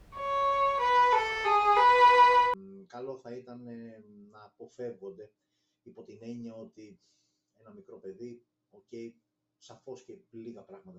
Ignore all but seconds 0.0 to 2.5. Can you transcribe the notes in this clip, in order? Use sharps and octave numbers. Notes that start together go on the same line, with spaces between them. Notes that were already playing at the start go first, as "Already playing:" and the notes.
C#5
B4
A4
G#4
B4